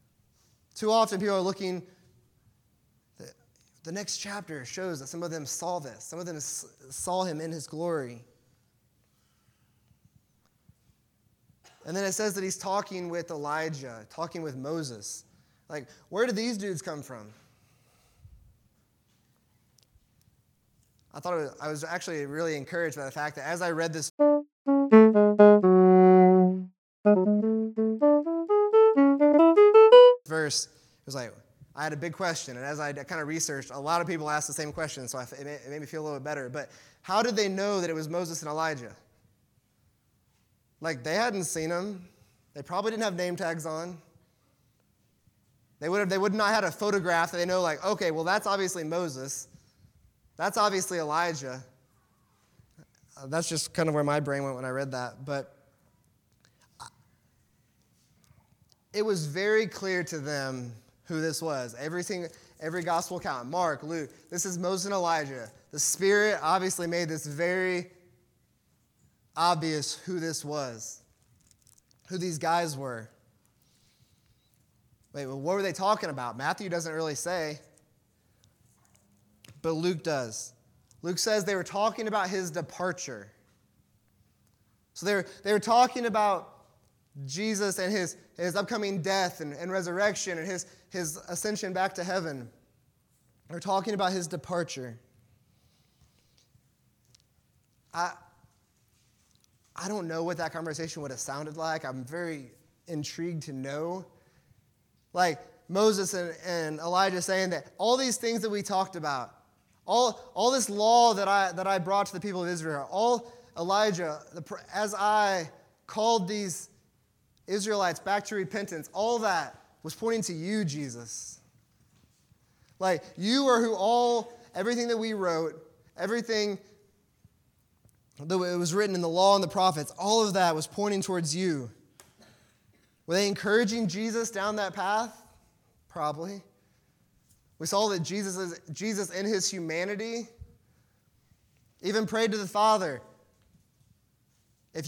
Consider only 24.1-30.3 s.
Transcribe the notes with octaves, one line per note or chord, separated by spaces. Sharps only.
D4
C#4
A3
G#3
G#3
F#3
G#3
F#3
G#3
A3
A3
D4
E4
G#4
A4
C#4
D4
D4
E4
G#4
A4
B4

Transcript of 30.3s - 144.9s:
verse, it was like, I had a big question, and as I kind of researched, a lot of people asked the same question, so it made me feel a little bit better. But how did they know that it was Moses and Elijah? Like, they hadn't seen them. They probably didn't have name tags on. They would, have, they would not have had a photograph that they know, like, okay, well, that's obviously Moses. That's obviously Elijah. Uh, that's just kind of where my brain went when I read that. But it was very clear to them who this was. Everything, every gospel account, Mark, Luke, this is Moses and Elijah. The Spirit obviously made this very obvious who this was, who these guys were. Wait, well, what were they talking about? Matthew doesn't really say, but Luke does. Luke says they were talking about his departure. So they were, they were talking about Jesus and his, his upcoming death and, and resurrection and his, his ascension back to heaven. They're talking about his departure. I, I don't know what that conversation would have sounded like. I'm very intrigued to know. Like Moses and, and Elijah saying that all these things that we talked about, all, all this law that I, that I brought to the people of Israel, all Elijah, the, as I called these Israelites back to repentance, all that was pointing to you, Jesus. Like, you are who all, everything that we wrote, everything that was written in the law and the prophets, all of that was pointing towards you. Were they encouraging Jesus down that path? Probably. We saw that Jesus, is, Jesus in his humanity even prayed to the Father, if